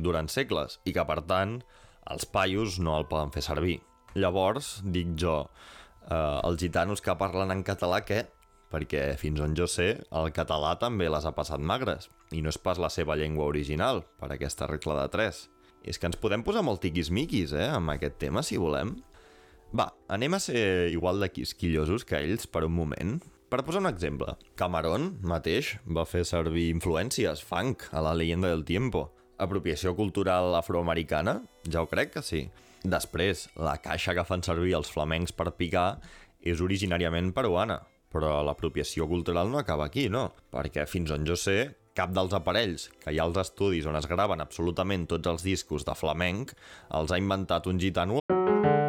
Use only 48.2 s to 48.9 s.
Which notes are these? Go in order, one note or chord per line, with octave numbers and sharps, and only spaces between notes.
F#3
G#3
D3